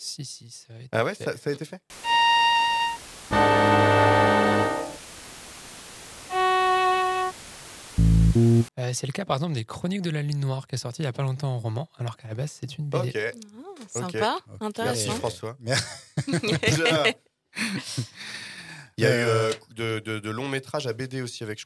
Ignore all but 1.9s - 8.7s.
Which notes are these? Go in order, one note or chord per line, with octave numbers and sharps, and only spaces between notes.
A#5
C2 G#2 D#3 D4 D#4 F#5 A5
F#4
A1
A#2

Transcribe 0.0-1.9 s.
Si, si, ça a été Ah ouais, fait. ça, ça a été fait?